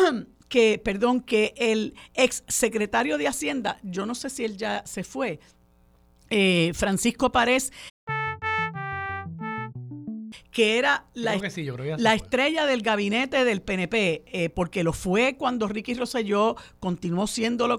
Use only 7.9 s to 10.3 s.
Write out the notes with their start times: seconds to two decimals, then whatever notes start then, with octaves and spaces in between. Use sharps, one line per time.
8.08 C#3 A4
8.26 F#2
8.42 F#2 A4
8.58 E3
8.75 C#3 G4
8.92 F#2
9.09 F#2
9.25 E3
9.41 A3 A4
9.57 B2
9.75 B2
9.91 D4
10.07 A3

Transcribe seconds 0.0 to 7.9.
que, perdón, que el ex secretario de Hacienda, yo no sé si él ya se fue, eh, Francisco Párez,